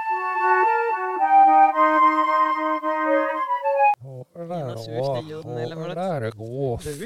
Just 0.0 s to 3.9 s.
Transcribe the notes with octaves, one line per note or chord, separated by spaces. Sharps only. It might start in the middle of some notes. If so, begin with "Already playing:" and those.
Already playing: A5
F#4
F#4
A#4
F#4
D#4 G5
D#4
D#4 C6
D#4
D#4
D#4
D#4 C6
C#5 C6
B5
C#5 C6
B5
C#5 A5
G#5